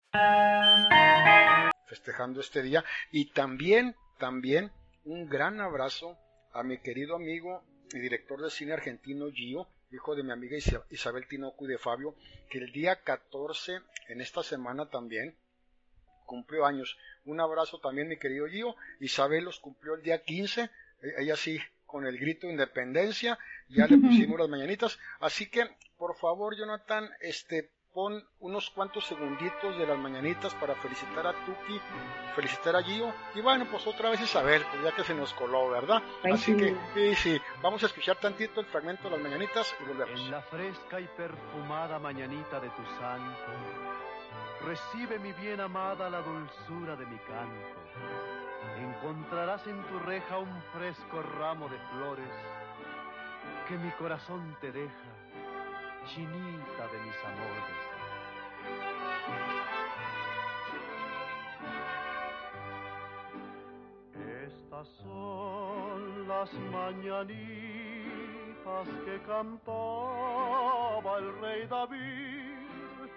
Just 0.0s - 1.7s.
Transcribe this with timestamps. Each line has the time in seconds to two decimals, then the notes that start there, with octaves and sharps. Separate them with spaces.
0.14 G#3 G#5
0.62 G7
0.91 D#3 D#4 F4 A#5
1.25 E4 G#4 D#5 G#5
1.47 E3 D5 A#5 D#6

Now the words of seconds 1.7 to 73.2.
festejando este día. Y también, también un gran abrazo a mi querido amigo y director de cine argentino Gio, hijo de mi amiga Isabel Tinoco y de Fabio, que el día 14, en esta semana también, cumplió años. Un abrazo también mi querido Gio. Isabel los cumplió el día 15, e-, ella sí con el grito de independencia, ya le pusimos las mañanitas, así que por favor Jonathan, este pon unos cuantos segunditos de las mañanitas para felicitar a Tuki, felicitar a Gio y bueno, pues otra vez Isabel, pues ya que se nos coló, ¿verdad? Así que sí, sí, vamos a escuchar tantito el fragmento de las mañanitas y volvemos. En la fresca y perfumada mañanita de tu santo, recibe mi bien amada la dulzura de mi canto. Encontrarás en tu reja un fresco ramo de flores que mi corazón te deja chinita de mis amores. Estas son las mañanitas que cantaba el rey David